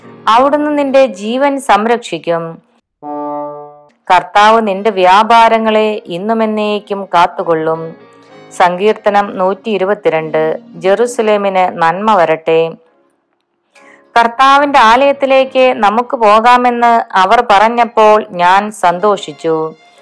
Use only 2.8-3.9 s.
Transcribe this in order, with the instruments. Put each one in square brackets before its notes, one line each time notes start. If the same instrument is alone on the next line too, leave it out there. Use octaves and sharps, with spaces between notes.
[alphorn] D3